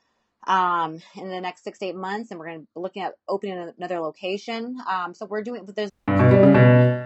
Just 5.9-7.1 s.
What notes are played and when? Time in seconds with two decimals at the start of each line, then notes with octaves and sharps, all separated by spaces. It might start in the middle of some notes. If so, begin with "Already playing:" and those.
6.08 G2
6.19 B2
6.31 G3
6.43 C#3
6.54 B2